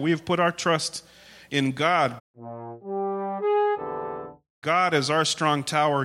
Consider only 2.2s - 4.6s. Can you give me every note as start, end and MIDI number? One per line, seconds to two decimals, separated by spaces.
2.37 2.71 46
2.82 3.38 55
2.82 3.38 67
3.40 3.76 68
3.76 4.29 34
3.76 4.29 40
3.76 4.29 50
3.76 4.29 67
3.76 4.29 69
3.76 4.29 71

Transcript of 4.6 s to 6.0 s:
God is our strong tower.